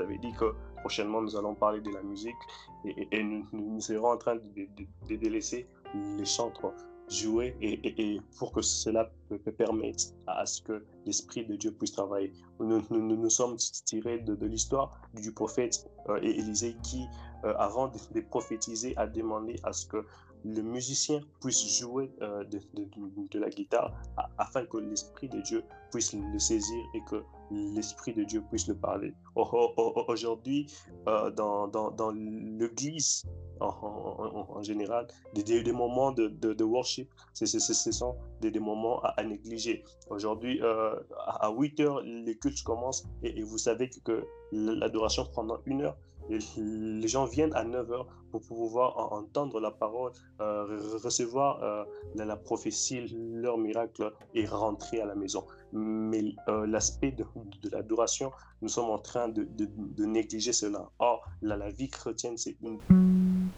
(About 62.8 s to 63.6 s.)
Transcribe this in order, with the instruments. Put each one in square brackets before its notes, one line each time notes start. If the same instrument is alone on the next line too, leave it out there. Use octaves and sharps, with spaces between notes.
[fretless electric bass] F#3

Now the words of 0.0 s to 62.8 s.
avez dit que prochainement nous allons parler de la musique et, nous, nous, serons en train de, de, de laisser les chantres jouer et, pour que cela peut permettre à ce que l'Esprit de Dieu puisse travailler. Nous nous, sommes tirés de, l'histoire du prophète euh, Élisée qui, euh, avant de, prophétiser, a demandé à ce que le musicien puisse jouer euh, de, la guitare afin que l'Esprit de Dieu puisse le saisir et que l'Esprit de Dieu puisse le parler. Aujourd'hui, dans, dans, dans l'Église, en, général, des, moments de, de, worship, ce sont des, moments à, négliger. Aujourd'hui, euh, à 8 heures, les cultes commencent et, vous savez que, l'adoration pendant une heure, les gens viennent à 9 heures pour pouvoir entendre la parole, euh, recevoir euh, la, prophétie, leur miracle et rentrer à la maison. Mais l'aspect de, de l'adoration, nous sommes en train de, de négliger cela. Or, la vie chrétienne, c'est une